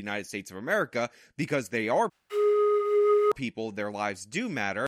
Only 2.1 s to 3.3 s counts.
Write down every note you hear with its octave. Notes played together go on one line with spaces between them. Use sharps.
G#4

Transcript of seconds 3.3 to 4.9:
people, their lives do matter.